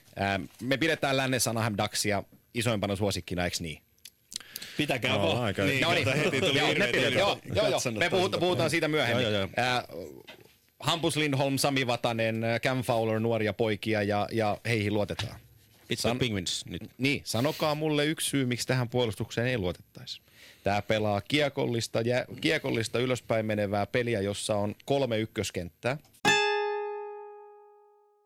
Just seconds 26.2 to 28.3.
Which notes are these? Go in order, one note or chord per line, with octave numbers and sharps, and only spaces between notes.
G#4 A5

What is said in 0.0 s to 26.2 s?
Ää, me pidetään lännessä Anaheim Ducksia isoimpana suosikkina, eikö niin? Pitäkää No, vaan. aika- Niin, No niin, heti tuli joo, me, joo, joo, joo, me puhutaan, puhutaan siitä myöhemmin. Joo, joo, joo. Ää, Hampus Lindholm, Sami Vatanen, Cam Fowler, nuoria poikia ja, ja heihin luotetaan. Pittsburgh Penguins nyt. Niin, sanokaa mulle yksi syy, miksi tähän puolustukseen ei luotettaisi. Tämä pelaa kiekollista, jä, kiekollista ylöspäin menevää peliä, jossa on kolme ykköskenttää,